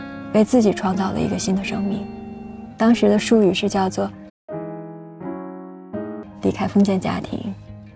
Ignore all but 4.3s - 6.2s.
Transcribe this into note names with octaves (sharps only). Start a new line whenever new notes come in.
E3 G#3 D#4
F#3 C#4 E4
A2 G#3 D#4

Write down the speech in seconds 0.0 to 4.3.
为自己创造了一个新的生命，当时的术语是叫做